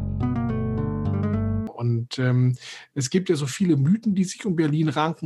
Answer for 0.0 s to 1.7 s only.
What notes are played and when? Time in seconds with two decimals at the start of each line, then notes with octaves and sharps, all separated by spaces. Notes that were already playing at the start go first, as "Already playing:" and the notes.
Already playing: F#1 G#3
0.20 B2 B3
0.36 A#3
0.49 G1 A3
0.77 D3
1.05 G2
1.13 G3
1.23 G#3
1.33 G1 A3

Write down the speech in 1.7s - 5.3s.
Und ähm, es gibt ja so viele Mythen, die sich um Berlin ranken.